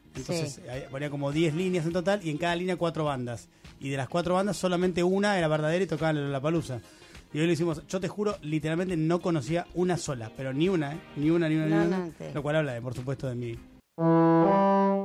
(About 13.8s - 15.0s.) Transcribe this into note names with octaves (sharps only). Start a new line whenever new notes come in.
E3
G3